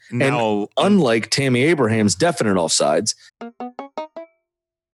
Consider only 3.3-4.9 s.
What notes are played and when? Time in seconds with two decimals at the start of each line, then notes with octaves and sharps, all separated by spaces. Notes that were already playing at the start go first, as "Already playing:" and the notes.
3.41 A#3
3.60 B3
3.79 C#4
3.97 D#4
4.16 E4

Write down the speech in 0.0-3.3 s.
now, Unlike Tammy Abraham's definite offsides,